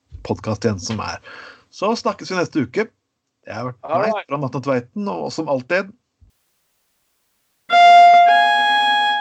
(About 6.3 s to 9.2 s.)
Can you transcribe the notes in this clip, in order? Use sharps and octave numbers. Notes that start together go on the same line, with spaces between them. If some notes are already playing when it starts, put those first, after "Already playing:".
F5
G#5